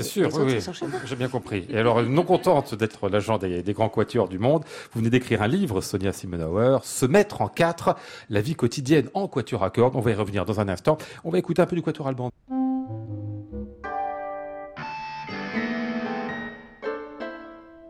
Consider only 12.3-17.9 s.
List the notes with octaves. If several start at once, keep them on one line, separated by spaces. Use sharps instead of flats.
C4
A2
G#2
C#2
D3 G4
D2 A5
D3 G3 B3 D4 G#4
A3 A#3 D#4 A#6 B6 C#7
G#3 A4 G5
F#1 A#6
D4 A4 C5 C#5
E4 C5 E5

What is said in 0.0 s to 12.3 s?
sûr, oui. J'ai bien compris. Et alors, non contente d'être l'agent des, des grands quatuors du monde, vous venez d'écrire un livre, Sonia Simenauer, Se mettre en quatre, la vie quotidienne en quatuor à cordes. On va y revenir dans un instant. On va écouter un peu du quatuor Alban